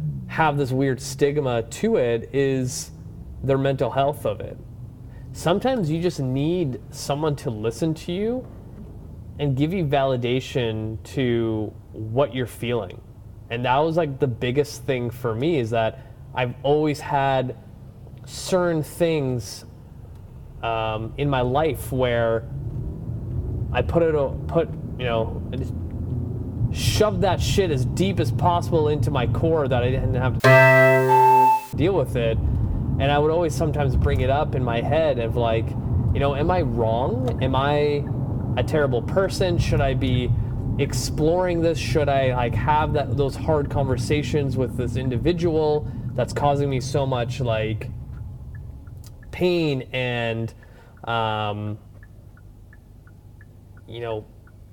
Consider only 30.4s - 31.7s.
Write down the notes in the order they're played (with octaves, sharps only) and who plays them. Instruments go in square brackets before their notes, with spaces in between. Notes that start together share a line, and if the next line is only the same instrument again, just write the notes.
[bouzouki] C3 [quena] E5
[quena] A5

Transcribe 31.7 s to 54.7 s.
deal with it. And I would always sometimes bring it up in my head of like, you know, am I wrong? Am I a terrible person? Should I be exploring this? Should I like have that those hard conversations with this individual that's causing me so much like pain and um, you know